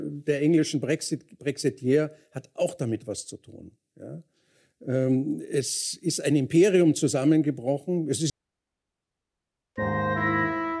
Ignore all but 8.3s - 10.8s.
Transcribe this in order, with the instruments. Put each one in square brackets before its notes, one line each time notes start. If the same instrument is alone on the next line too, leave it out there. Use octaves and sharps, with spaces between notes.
[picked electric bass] D#2 G#2 [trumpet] C5 [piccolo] A#6
[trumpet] E4